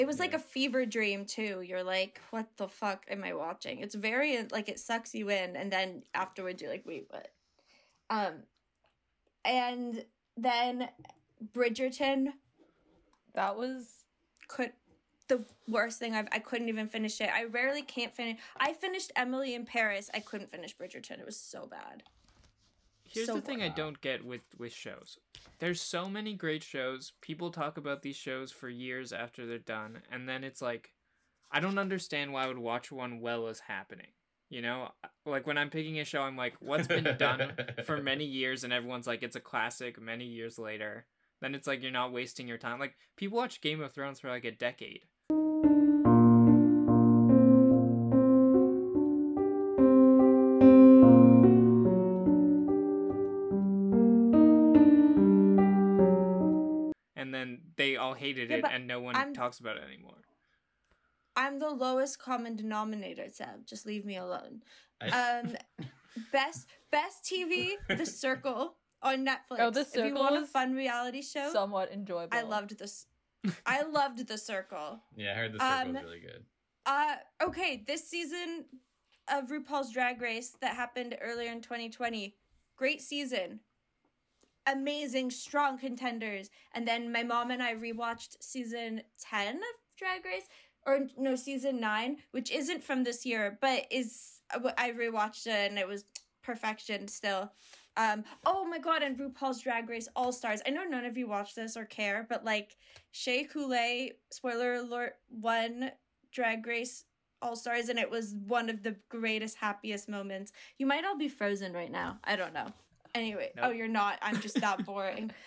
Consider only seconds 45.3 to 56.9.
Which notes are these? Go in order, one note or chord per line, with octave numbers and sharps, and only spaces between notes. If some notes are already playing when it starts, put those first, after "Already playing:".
Already playing: D#4
D4
A#2
D4
A#2
C4
A#2
C4
F#4
D4
G4
C4
G4
C4
A#2
F#4
F#3
D4
G4
G4
G3
A#3
D#4
D4
G3
G4
F#3
D#4